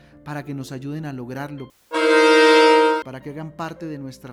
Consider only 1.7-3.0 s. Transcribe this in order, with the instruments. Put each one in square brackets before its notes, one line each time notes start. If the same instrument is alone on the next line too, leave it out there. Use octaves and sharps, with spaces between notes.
[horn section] D#4 E4 C5 [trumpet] A#4